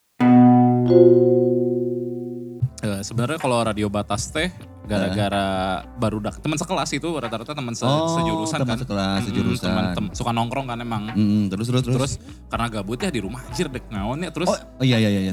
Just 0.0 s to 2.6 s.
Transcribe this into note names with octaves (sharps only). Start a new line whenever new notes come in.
B2
F4 F#4 C5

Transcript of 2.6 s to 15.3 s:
Eh, Sebenarnya kalau Radio Batas teh gara-gara baru dak teman sekelas itu rata-rata teman se- Oh, sejurusan teman kan. sekelas, sejurusan. teman tem- suka nongkrong kan emang. Mm, terus terus terus. Terus karena gabut ya di rumah anjir dek ngaon ya terus oh, oh iya iya iya